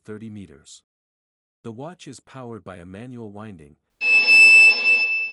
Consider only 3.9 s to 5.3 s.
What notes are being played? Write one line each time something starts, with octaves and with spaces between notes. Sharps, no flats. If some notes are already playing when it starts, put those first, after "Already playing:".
E7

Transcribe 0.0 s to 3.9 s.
30 meters. The watch is powered by a manual winding,